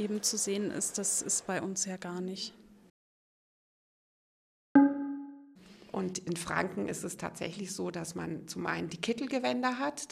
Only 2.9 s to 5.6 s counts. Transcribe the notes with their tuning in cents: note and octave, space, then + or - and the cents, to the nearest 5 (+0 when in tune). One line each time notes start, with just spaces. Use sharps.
C#4 +20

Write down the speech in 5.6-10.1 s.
Und in Franken ist es tatsächlich so, dass man zum einen die Kittelgewänder hat.